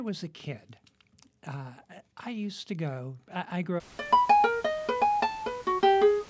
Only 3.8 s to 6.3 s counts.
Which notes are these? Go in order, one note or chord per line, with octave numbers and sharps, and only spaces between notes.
D5
B5
G#5
A#4
D#5
B4
G#5
A5
B4
F#4
G4
G#4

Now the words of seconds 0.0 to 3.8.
was a kid, uh, I used to go, I, I grew